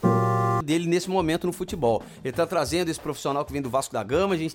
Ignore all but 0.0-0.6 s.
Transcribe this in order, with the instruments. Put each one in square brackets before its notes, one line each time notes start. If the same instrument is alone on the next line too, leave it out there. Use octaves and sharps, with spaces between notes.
[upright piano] A#2 F#3 A#3 [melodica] F4 G4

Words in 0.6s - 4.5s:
dele nesse momento no futebol. Ele está trazendo esse profissional que vem do Vasco da Gama, a gente